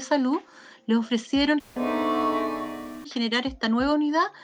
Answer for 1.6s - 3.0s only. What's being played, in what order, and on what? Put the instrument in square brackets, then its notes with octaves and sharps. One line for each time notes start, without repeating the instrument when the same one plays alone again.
[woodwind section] G#2 D3 [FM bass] B3 [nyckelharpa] D#4 D5 [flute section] E5 C#6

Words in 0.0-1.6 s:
salud les ofrecieron